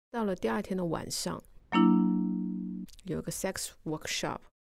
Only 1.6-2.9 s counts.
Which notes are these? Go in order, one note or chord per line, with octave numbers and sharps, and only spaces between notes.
F#3 A#3 D4 E4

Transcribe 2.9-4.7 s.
有一个 sex workshop，